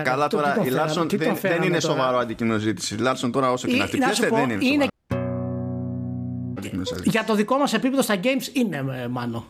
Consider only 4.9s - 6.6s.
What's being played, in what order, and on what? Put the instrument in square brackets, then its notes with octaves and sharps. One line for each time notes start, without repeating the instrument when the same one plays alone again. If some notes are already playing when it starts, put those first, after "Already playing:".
[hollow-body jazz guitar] F#2 [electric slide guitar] B2